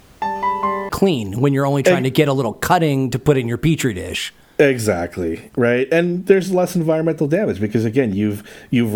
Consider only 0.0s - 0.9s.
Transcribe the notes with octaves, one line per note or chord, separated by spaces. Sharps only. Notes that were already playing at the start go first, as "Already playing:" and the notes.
G3 A5
B5
G3 C6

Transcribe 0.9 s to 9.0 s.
clean when you're only trying and, to get a little cutting to put in your petri dish Exactly right, and there's less environmental damage because again, you've you've